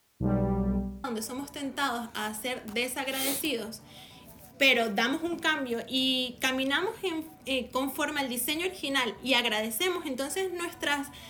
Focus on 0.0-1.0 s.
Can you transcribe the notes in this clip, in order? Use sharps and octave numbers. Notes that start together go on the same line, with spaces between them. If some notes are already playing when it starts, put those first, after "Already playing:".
B1 G3